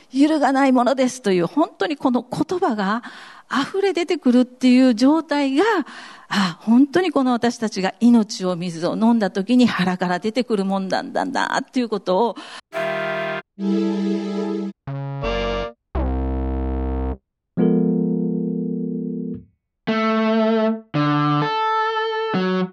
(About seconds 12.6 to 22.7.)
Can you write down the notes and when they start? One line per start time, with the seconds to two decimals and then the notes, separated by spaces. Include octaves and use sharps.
12.74 D#3 G3 F4 E5
13.57 G3 E4 G#4 A4
14.87 C#3
15.23 F#1 A#3 D5
15.95 C2
17.57 F3 G#3 B3 F4 A4 A#4
19.88 A3
20.95 D3
21.42 A4
22.35 F#3